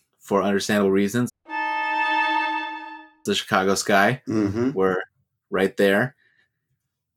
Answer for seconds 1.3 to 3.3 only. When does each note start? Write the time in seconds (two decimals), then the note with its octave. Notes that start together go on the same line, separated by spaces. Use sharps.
1.48 D#4 A5